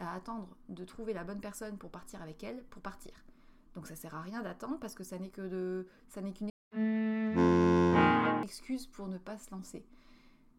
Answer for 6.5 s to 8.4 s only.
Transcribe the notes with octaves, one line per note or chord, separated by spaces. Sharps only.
A3
F2
A#2 D#3 G#3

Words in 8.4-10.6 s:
excuse pour ne pas se lancer.